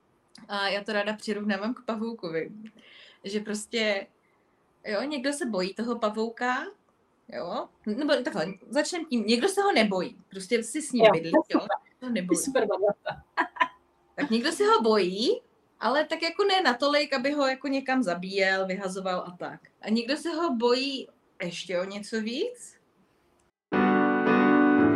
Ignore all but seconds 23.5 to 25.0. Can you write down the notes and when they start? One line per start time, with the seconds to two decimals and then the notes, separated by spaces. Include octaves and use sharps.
23.72 D3 G3 B3 D4 F#4
24.25 D3 G3 B3 D4 F#4
24.78 A2 E3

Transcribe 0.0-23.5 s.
A já to ráda přirovnávám k pavoukovi. Že prostě, jo, někdo se bojí toho pavouka, jo, nebo takhle, začneme tím, někdo se ho nebojí, prostě si s ním bydlí, jo, to nebojí. Super tak někdo se ho bojí ale tak jako ne natolik, aby ho jako někam zabíjel, vyhazoval a tak. A někdo se ho bojí ještě o něco víc,